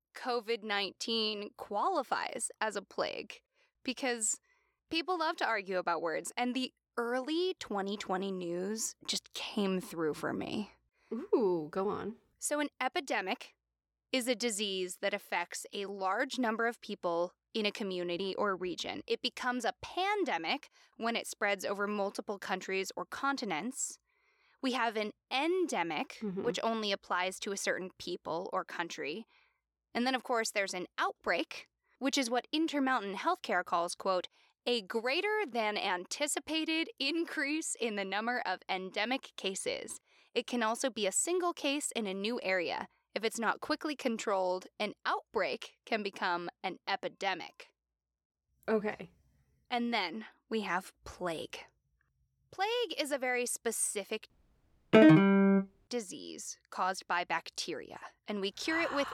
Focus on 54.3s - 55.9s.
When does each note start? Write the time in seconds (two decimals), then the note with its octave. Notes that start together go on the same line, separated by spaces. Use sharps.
54.95 A3
55.02 D#4
55.09 D#3
55.16 G3